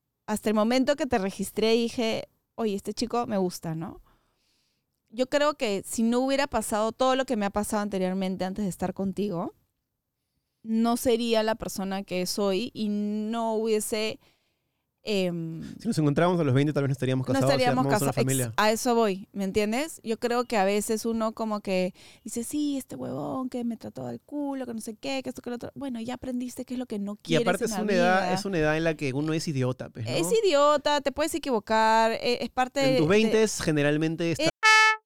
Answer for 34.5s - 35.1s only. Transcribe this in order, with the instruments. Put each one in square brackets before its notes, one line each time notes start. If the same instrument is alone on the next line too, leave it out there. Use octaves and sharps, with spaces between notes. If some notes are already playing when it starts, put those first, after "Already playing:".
[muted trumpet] A4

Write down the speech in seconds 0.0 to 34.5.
hasta el momento que te registré dije, oye, este chico me gusta, ¿no? yo creo que si no hubiera pasado todo lo que me ha pasado anteriormente antes de estar contigo, no sería la persona que soy y no hubiese... em, Si nos encontramos a los 20, tal vez no estaríamos no casados y estaríamos casados. Ex- A eso voy, ¿me entiendes? Yo creo que a veces uno como que dice, sí, este huevón que me trató del culo, que no sé qué, que esto, que lo otro. Bueno, ya aprendiste qué es lo que no Y quieres aparte en es la una, edad, es una edad en la que uno es idiota, pues, ¿no? Es idiota, te puedes equivocar, eh, es parte En tus de- 20 generalmente eh,